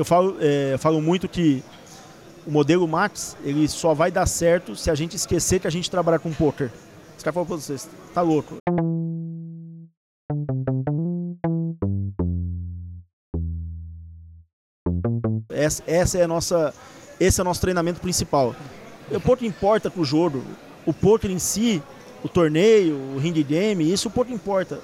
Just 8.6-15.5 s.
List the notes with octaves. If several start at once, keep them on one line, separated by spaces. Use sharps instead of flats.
F3
E3
D3
C3
C3
D3
E3
F3
E3
G2
F2
E2
F2
A#2
A2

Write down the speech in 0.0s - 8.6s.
Eu falo, é, falo muito que o modelo Max ele só vai dar certo se a gente esquecer que a gente trabalha com poker. Os caras falam para vocês, tá louco?